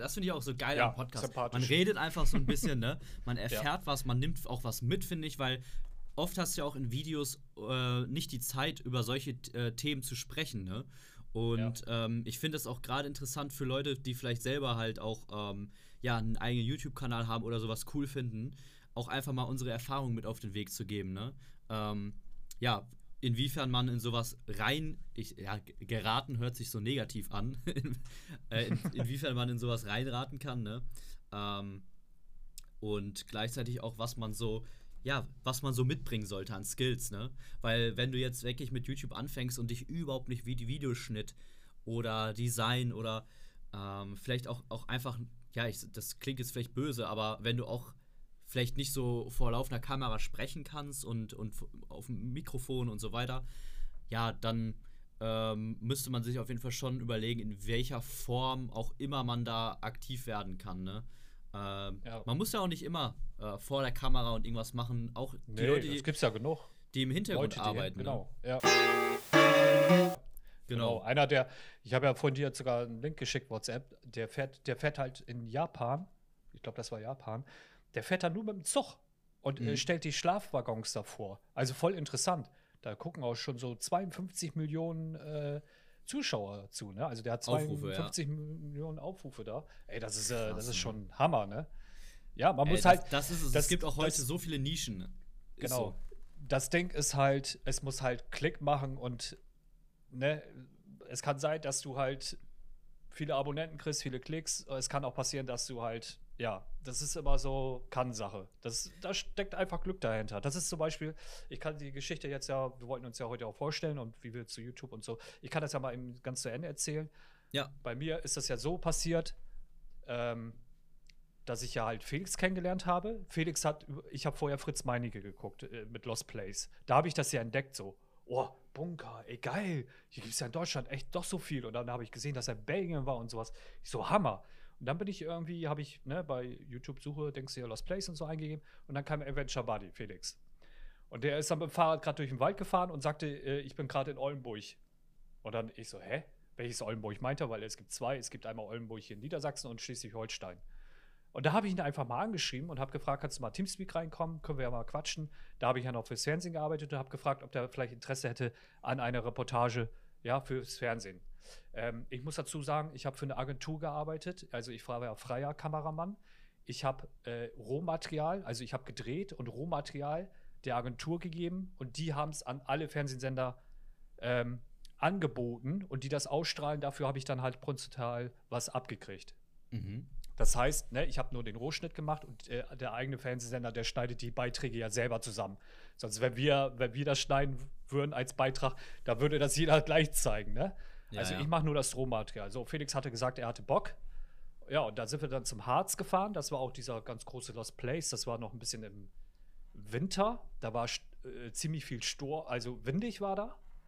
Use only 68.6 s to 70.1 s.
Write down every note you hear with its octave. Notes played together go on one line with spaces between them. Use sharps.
A#2 G4 G#4
D3 C#4 E4
F3